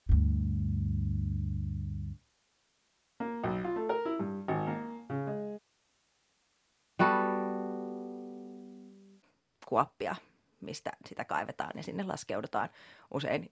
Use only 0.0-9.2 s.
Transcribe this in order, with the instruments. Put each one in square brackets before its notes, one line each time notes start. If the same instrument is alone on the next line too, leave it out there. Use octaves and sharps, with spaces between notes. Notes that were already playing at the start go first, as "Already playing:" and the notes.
[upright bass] D2 G2
[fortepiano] A#3
B1
F4
A3
A#4
E4
G2
G#1
A#3
C#3
G#3
[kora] G3 B3 F#4 A4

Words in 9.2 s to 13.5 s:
kuoppia, mistä sitä kaivetaan ja sinne laskeudutaan usein